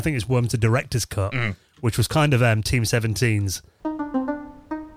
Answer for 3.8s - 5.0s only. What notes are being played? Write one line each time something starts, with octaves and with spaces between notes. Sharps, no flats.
D#4
D4
C4
D4
D#4